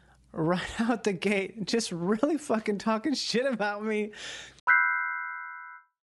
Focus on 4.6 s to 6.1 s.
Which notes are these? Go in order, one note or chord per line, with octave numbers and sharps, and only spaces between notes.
B5 E6 F#6 G6 B6 C7